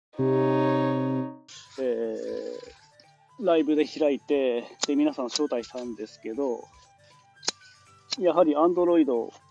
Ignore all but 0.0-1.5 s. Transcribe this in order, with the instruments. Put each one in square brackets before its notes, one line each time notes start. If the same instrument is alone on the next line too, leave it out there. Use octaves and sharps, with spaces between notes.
[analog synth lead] C3 [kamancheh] D#4 C#5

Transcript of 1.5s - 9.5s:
えー、ライブで開いて、で、皆さん招待したんですけど、やはり Android